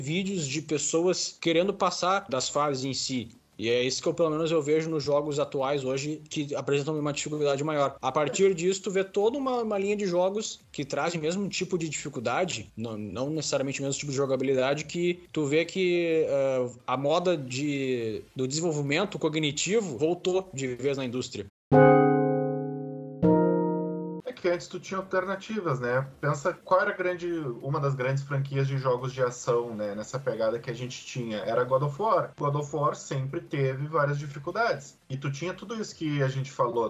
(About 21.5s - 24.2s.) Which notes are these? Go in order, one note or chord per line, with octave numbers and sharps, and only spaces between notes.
D3 C4 G#4 C5 F#5
F3 D#4 A#4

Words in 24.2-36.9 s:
É que antes tu tinha alternativas, né? Pensa qual era grande, uma das grandes franquias de jogos de ação, né? Nessa pegada que a gente tinha. Era God of War. God of War sempre teve várias dificuldades. E tu tinha tudo isso que a gente falou.